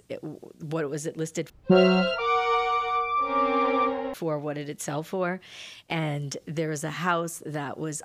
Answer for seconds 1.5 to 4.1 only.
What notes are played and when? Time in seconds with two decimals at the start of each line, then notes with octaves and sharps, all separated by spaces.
1.70 F#3 C5 E5 F6
2.18 A#4 F#5 D6
3.21 C4 C#4 A#4